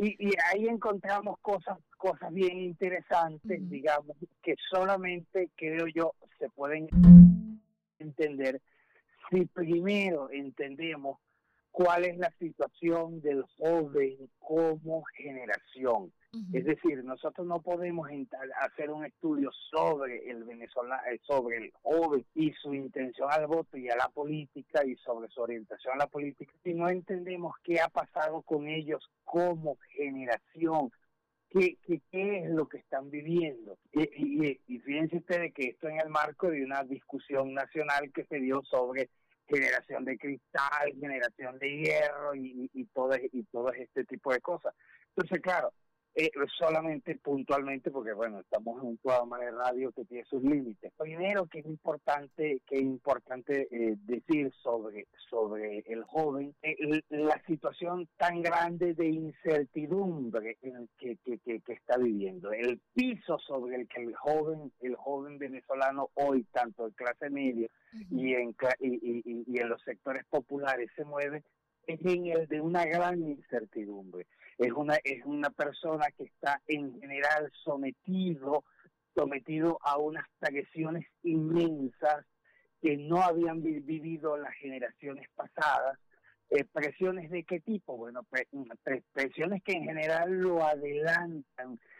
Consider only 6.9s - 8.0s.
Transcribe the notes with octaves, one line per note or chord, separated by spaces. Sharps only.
F3
F3
A3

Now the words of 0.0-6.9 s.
Y, y ahí encontramos cosas cosas bien interesantes, digamos, que solamente, creo yo, se pueden